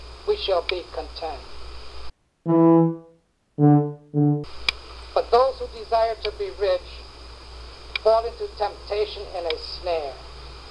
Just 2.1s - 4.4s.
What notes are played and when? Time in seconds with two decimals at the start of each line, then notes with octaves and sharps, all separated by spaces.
2.46 E3
3.58 D3
4.14 D3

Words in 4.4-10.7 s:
But those who desire to be rich fall into temptation and a snare,